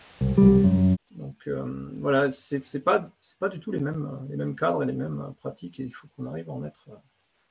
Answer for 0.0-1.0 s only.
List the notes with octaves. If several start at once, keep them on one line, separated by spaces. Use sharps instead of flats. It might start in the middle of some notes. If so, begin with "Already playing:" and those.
C2
C2 G3
F#2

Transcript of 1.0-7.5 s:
Donc voilà, ce n'est pas, pas du tout les mêmes, les mêmes cadres et les mêmes pratiques et il faut qu'on arrive à en être